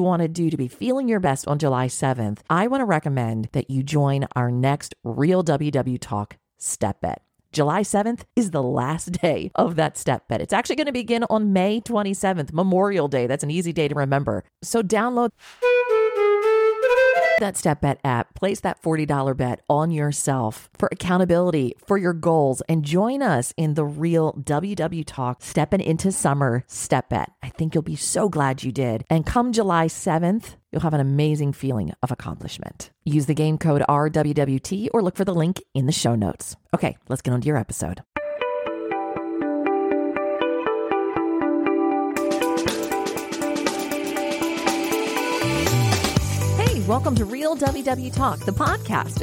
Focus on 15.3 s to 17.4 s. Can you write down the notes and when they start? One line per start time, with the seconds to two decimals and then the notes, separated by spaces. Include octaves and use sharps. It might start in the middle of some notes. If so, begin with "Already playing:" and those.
15.62 B4
15.89 A4
16.15 G#4
16.42 A4
16.82 C5
16.89 B4
16.96 C5
17.15 F5
17.21 E5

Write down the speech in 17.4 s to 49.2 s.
that step bet app, place that $40 bet on yourself for accountability, for your goals, and join us in the real WW Talk Stepping into Summer Step Bet. I think you'll be so glad you did. And come July 7th, you'll have an amazing feeling of accomplishment. Use the game code RWWT or look for the link in the show notes. Okay, let's get on to your episode. Welcome to Real WW Talk, the podcast